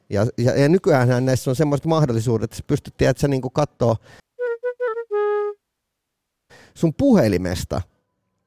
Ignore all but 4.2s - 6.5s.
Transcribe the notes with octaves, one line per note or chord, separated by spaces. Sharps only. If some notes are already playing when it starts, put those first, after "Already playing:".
B4
A#4
B4
B4
A4
A#4
G#4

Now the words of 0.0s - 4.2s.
Ja, ja, ja nykyään näissä on semmoiset mahdollisuudet, että sä pystyt tiedätkö, niin katsoa